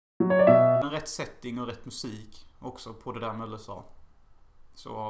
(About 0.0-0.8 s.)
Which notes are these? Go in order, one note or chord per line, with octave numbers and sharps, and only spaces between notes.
F#3
C#5
D5
B2 E5